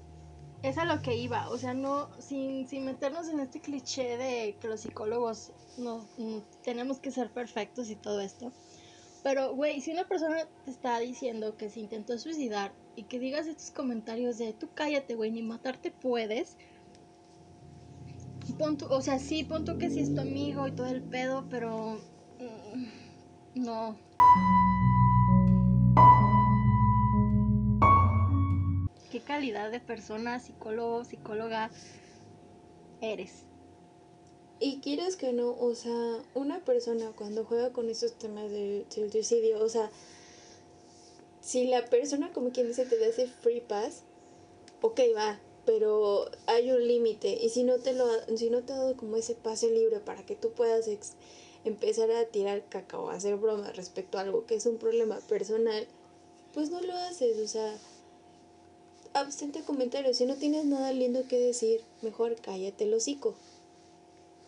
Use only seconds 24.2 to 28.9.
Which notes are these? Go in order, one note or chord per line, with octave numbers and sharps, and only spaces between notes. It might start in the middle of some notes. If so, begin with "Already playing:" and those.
Already playing: B1 B5
F#3
B1
B2
B1
F#3
B1
B2
B1 B5
G#3
B1
A2
B1
G#3
B1
A2
F#2 C#6
A3
C#4
E3